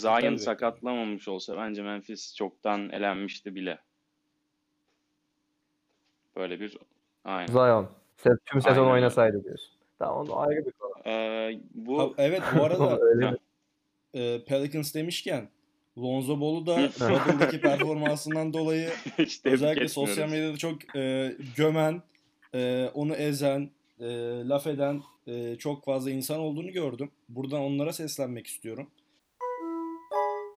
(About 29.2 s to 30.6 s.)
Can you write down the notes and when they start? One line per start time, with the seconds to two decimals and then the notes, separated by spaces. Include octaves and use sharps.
29.41 B4 B5
29.59 E4
30.11 G#4 D5 G#5 B5